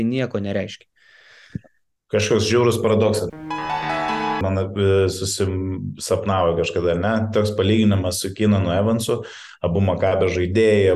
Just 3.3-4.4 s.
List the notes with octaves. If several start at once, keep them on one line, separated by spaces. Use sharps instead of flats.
D#3
G#5 B5
D#2
F#5 A5
D#2
E5 G#5
A3 G#5 B5